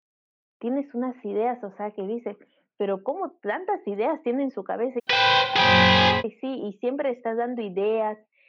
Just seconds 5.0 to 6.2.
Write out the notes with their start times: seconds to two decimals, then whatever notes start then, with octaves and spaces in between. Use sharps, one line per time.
5.10 B4 C5 G5
5.56 F#2 A#2 F#3 G#4 C5 G5 B5